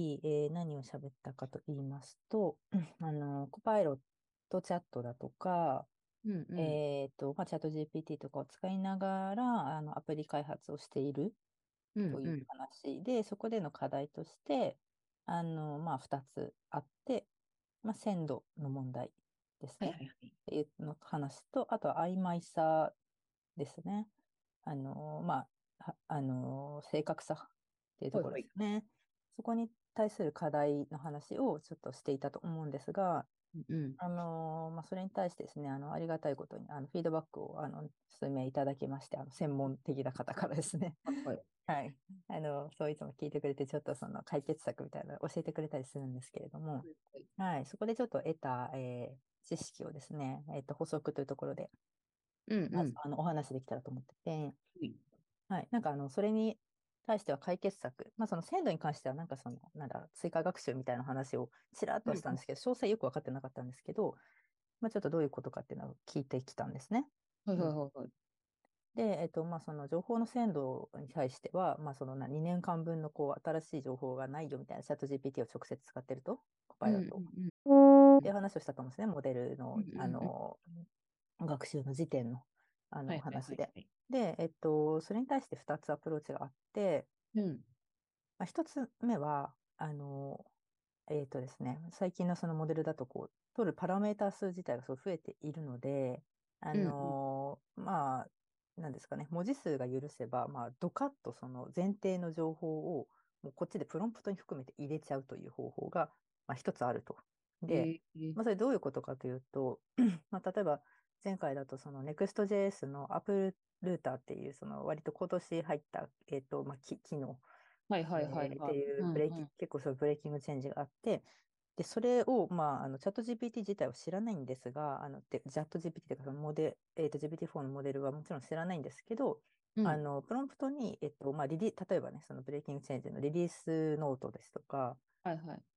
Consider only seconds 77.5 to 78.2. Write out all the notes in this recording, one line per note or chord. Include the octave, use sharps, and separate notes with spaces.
C#4